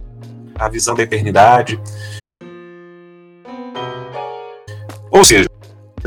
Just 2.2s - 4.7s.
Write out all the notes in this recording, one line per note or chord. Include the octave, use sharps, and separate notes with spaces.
F3
B3 C4
E1 C3 F#4 B4 D#5 G7
G#4 A#4 C#5 D5 F#5 G#5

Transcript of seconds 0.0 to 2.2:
a visão da eternidade.